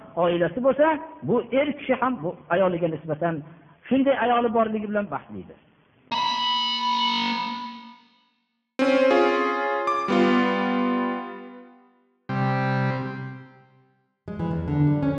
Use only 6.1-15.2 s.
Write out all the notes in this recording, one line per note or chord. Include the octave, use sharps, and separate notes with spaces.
A#3 B5
C4 C#4
C#4 F4 G#4
D6
G3 B3 F4
C3 G3
G#3
E3
E2
D3
G3
C#4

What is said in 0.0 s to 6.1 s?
oilasi bo'lsa bu er kishi ham bu ayoliga nisbatan shunday ayoli borligi bilan baxtlidir.